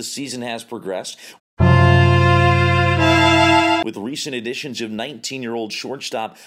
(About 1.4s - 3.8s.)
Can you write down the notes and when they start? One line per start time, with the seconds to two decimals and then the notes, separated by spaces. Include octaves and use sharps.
1.60 F#2 C3 F3 F4 C5 F5
2.97 E4 F5 A5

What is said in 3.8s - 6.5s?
with recent additions of 19 year old shortstop